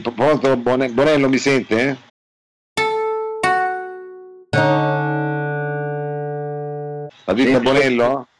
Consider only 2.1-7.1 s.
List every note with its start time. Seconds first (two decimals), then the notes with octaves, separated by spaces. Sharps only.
2.77 A4
3.43 F#4
4.53 D3 C#4 D#4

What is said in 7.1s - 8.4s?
La ditta sì, Bonello?